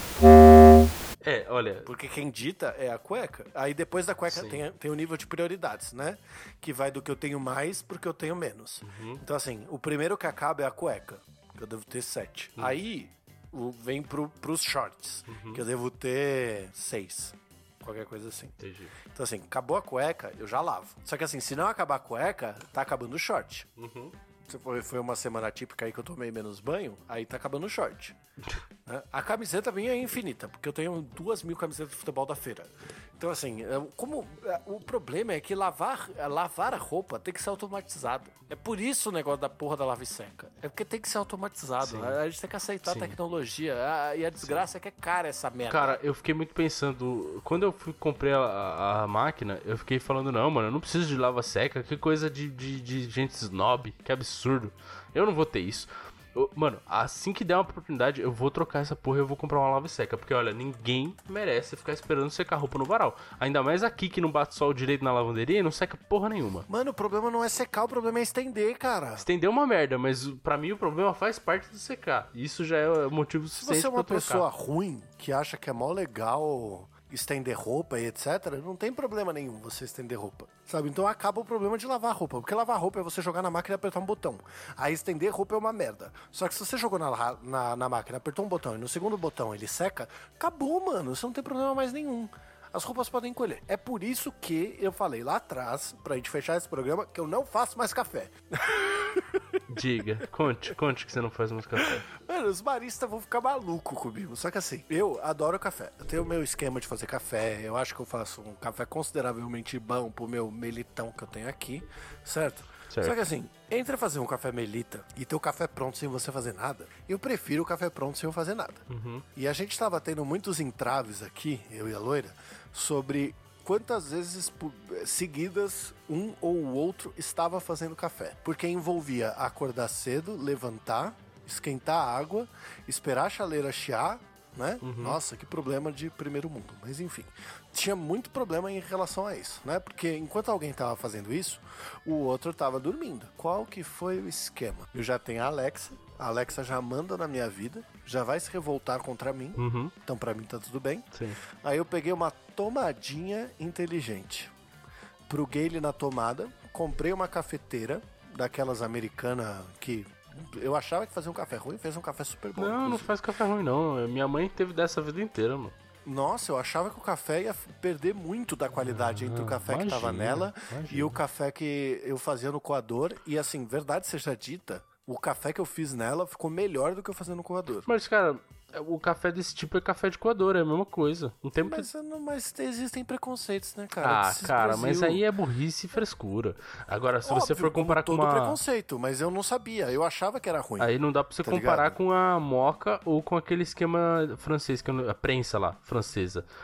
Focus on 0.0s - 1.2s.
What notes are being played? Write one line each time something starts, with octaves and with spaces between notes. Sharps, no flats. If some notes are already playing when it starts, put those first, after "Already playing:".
D#2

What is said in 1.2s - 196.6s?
É, olha, Porque quem dita é a cueca. Aí depois da cueca Sim. tem, tem o nível de prioridades, né? Que vai do que eu tenho mais pro que eu tenho menos. Uhum. Então, assim, o primeiro que acaba é a cueca, que eu devo ter sete. Uhum. Aí vem pro, pros shorts, que eu devo ter seis. Qualquer coisa assim. Entendi. Então, assim, acabou a cueca, eu já lavo. Só que, assim, se não acabar a cueca, tá acabando o short. Uhum. Se foi, foi uma semana típica aí que eu tomei menos banho, aí tá acabando o short. Né? A camiseta minha é infinita, porque eu tenho duas mil camisetas de futebol da feira. Então, assim, é, como é, o problema é que lavar, lavar a roupa tem que ser automatizado. É por isso o negócio da porra da lava e seca. É porque tem que ser automatizado. Sim. A gente tem que aceitar Sim. a tecnologia. E a desgraça Sim. é que é cara essa merda. Cara, eu fiquei muito pensando. Quando eu fui, comprei a, a, máquina, eu fiquei falando, não, mano, eu não preciso de lava seca. Que coisa de, de, de gente snob. Que absurdo. Eu não vou ter isso. Mano, assim que der uma oportunidade, eu vou trocar essa porra e eu vou comprar uma lava seca. Porque, olha, ninguém merece ficar esperando secar roupa no varal. Ainda mais aqui que não bate sol direito na lavanderia e não seca porra nenhuma. Mano, o problema não é secar, o problema é estender, cara. Estender é uma merda, mas para mim o problema faz parte de secar. Isso já é motivo suficiente Se você é uma pessoa ruim que acha que é mó legal estender roupa e etc., não tem problema nenhum você estender roupa. Sabe? Então acaba o problema de lavar roupa. Porque lavar roupa é você jogar na máquina e apertar um botão. Aí estender roupa é uma merda. Só que se você jogou na, na, na máquina, apertou um botão e no segundo botão ele seca, acabou, mano. Você não tem problema mais nenhum as roupas podem encolher. É por isso que eu falei lá atrás, pra gente fechar esse programa, que eu não faço mais café. Diga, conte, conte que você não faz mais café. Mano, os baristas vão ficar malucos comigo. Só que assim, eu adoro café. Eu tenho o meu esquema de fazer café. Eu acho que eu faço um café consideravelmente bom pro meu melitão que eu tenho aqui, certo? Certo. Só que assim, entre fazer um café melita e ter o café pronto sem você fazer nada, eu prefiro o café pronto sem eu fazer nada. Uhum. E a gente estava tendo muitos entraves aqui, eu e a loira, sobre quantas vezes seguidas um ou o outro estava fazendo café. Porque envolvia acordar cedo, levantar, esquentar a água, esperar a chaleira chiar, né? Uhum. Nossa, que problema de primeiro mundo. Mas enfim, tinha muito problema em relação a isso, né? Porque enquanto alguém estava fazendo isso, o outro estava dormindo. Qual que foi o esquema? Eu já tenho a Alexa, a Alexa já manda na minha vida, já vai se revoltar contra mim. Uhum. Então para mim tá tudo bem. Sim. Aí eu peguei uma tomadinha inteligente. Pluguei ele na tomada, comprei uma cafeteira daquelas americanas que eu achava que fazia um café ruim, fez um café super bom. Não, inclusive. não faz café ruim não. Minha mãe teve dessa vida inteira, mano. Nossa, eu achava que o café ia perder muito da qualidade entre o ah, café imagina, que tava nela imagina. e o café que eu fazia no coador. E assim, verdade seja dita, o café que eu fiz nela ficou melhor do que eu fazia no coador. Mas, cara, o café desse tipo é café de coador, é a mesma coisa. Não tem mas, que... não, mas existem preconceitos, né, cara? Ah, cara, Brasil... mas aí é burrice e frescura. Agora, se Óbvio, você for comparar com uma... preconceito, mas eu não sabia. Eu achava que era ruim. Aí não dá pra você tá comparar ligado? com a moca ou com aquele esquema francês, que é a prensa lá, francesa.